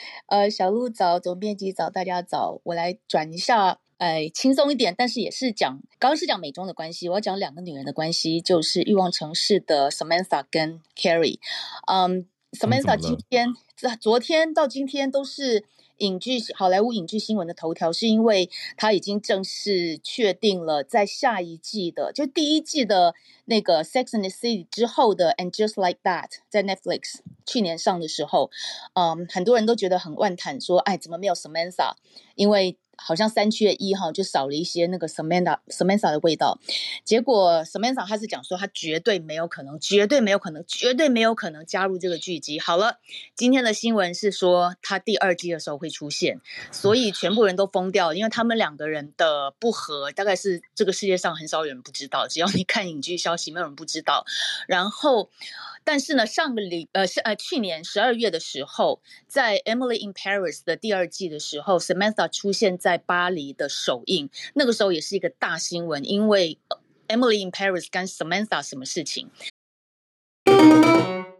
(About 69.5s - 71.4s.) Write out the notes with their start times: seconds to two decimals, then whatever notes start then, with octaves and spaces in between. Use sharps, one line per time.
70.47 G4
70.59 D#4
70.71 D#4
70.83 E4
70.94 F#3